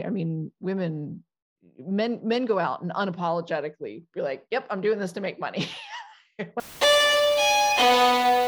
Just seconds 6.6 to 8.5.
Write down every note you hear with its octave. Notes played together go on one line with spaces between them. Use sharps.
D5
G#5
B3 F#5